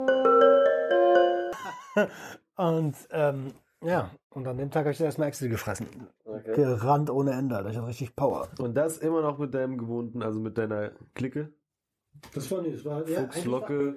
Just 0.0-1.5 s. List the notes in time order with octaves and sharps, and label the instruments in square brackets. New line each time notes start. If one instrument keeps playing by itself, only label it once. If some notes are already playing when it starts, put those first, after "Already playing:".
Already playing: [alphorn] C4
[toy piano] C5
A#4
C#5
D#5
[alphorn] F4 [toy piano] C#5
[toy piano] C5